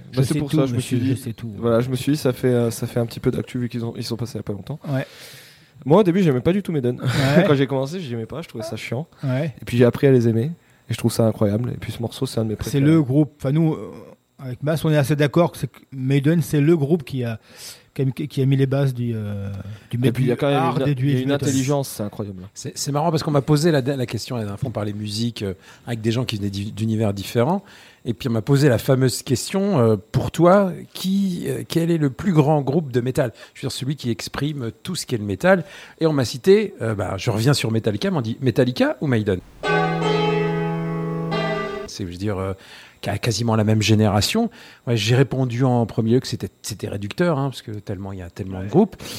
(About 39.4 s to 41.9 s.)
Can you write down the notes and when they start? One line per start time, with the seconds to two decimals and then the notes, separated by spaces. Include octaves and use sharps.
39.63 E3 F#4 G#4 D5
40.01 C#3 G#4 A4
41.31 G#3 G4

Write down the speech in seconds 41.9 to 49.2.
C'est, je veux dire, euh, qui a quasiment la même génération. Ouais, j'ai répondu en premier lieu que c'était, c'était réducteur, hein, parce que tellement il y a tellement de groupes.